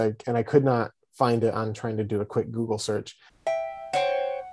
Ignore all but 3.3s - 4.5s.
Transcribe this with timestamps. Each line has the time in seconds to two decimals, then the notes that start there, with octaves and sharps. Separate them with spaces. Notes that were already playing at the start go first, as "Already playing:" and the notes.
3.47 E5 G5
3.93 C5 C#5 F#5 G5